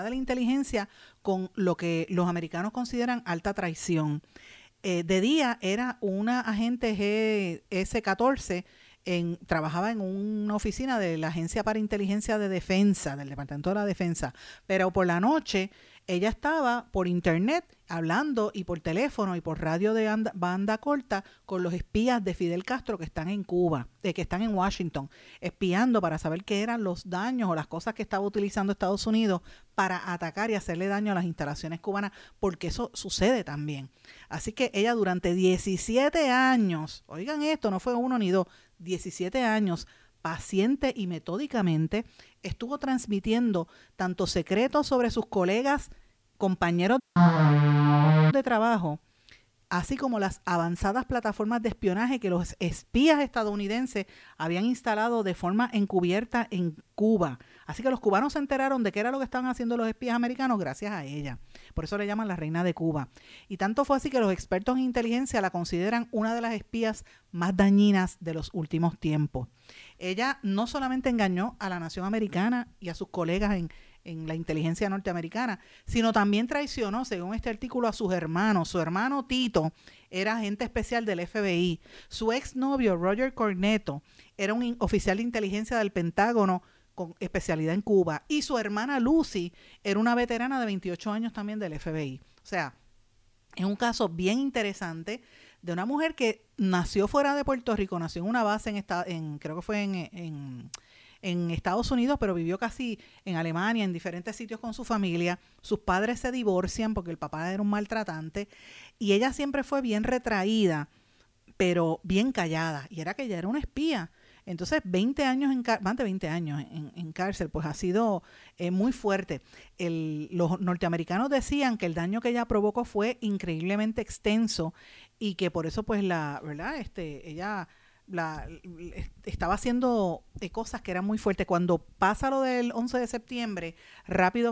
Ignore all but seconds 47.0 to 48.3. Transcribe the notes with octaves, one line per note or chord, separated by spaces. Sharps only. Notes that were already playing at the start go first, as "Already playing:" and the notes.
F3
E3
D#3
D3
D#3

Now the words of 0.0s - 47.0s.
de la inteligencia con lo que los americanos consideran alta traición. Eh, de día era una agente GS-14 en, trabajaba en una oficina de la Agencia para Inteligencia de Defensa, del Departamento de la Defensa, pero por la noche ella estaba por internet hablando y por teléfono y por radio de banda corta con los espías de Fidel Castro que están en Cuba, de que están en Washington, espiando para saber qué eran los daños o las cosas que estaba utilizando Estados Unidos para atacar y hacerle daño a las instalaciones cubanas, porque eso sucede también. Así que ella durante 17 años, oigan esto, no fue uno ni dos, 17 años paciente y metódicamente estuvo transmitiendo tanto secretos sobre sus colegas compañeros